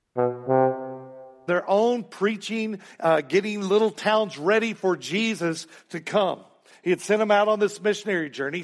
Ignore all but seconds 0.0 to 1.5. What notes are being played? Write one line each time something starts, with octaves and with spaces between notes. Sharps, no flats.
B2
C3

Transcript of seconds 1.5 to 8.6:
their own preaching, uh, getting little towns ready for Jesus to come. He had sent them out on this missionary journey.